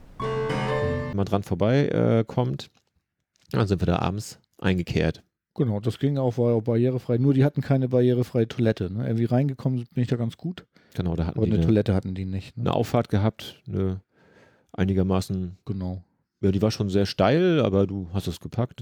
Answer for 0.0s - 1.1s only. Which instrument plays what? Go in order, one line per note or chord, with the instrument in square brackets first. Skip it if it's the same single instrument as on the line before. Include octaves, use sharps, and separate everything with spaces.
[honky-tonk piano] G1 A3 C#6 [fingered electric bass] C3 G3
[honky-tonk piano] G#1 F2 [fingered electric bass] C3
[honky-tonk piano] A4 C5 D5
[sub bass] F2 [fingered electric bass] C3 D#3 B3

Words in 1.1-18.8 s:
mal dran vorbei äh. Dann sind wir da abends eingekehrt. Genau, das ging auch, war auch barrierefrei. Nur die hatten keine barrierefreie Toilette. Ne? Irgendwie reingekommen bin ich da ganz gut, Genau, da hatten aber die eine eine, Toilette hatten die nicht. Ne? eine Auffahrt gehabt, eine einigermaßen, Genau. ja, die war schon sehr steil, aber du hast es gepackt.